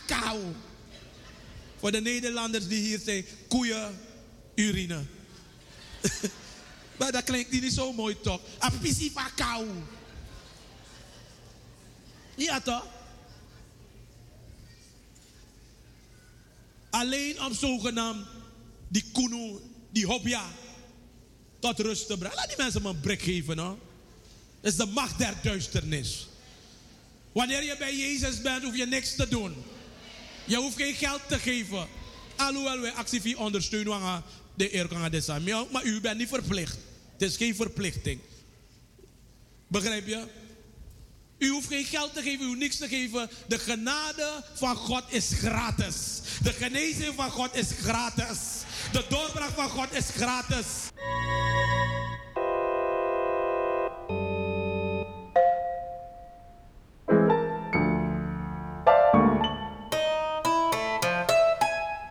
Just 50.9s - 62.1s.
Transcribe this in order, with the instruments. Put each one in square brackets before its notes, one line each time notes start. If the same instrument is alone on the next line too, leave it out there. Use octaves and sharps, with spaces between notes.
[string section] A#1 C#5 B5 G#6 A#6
[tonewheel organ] F4 G4 B4 C5 D#5 E5
F#2 G3 A4 D#6
[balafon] C5 [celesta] F5
[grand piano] E3 G#3 C4 E4
A#4 A5
D2 F3 C#7
C5 D5 E5 F5 A5
D2 G#2 A#3 C#6
A5 F#7
[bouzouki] D#4
E4
A3
F3
E5
G#5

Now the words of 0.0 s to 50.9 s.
kou. Voor de Nederlanders die hier zijn, koeien, urine. maar dat klinkt niet zo mooi toch? A pisi van kou. Ja toch? Alleen om zogenaamd die kunu, die hopja, tot rust te brengen. Laat die mensen me een brik geven, hoor. Dat is de macht der duisternis. Wanneer je bij Jezus bent, hoef je niks te doen. Je hoeft geen geld te geven. Alhoewel wij actief ondersteunen de zijn. Maar u bent niet verplicht. Het is geen verplichting. Begrijp je? U hoeft geen geld te geven, u hoeft niks te geven. De genade van God is gratis. De genezing van God is gratis. De doorbraak van God is gratis.